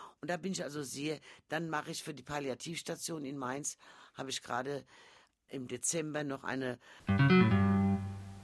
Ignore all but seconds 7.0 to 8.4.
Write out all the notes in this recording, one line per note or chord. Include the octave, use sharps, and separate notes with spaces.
G2
C#3
F#3
A2
G2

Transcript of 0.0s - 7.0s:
Und da bin ich also sehr, dann mache ich für die Palliativstation in Mainz, habe ich gerade im Dezember noch eine,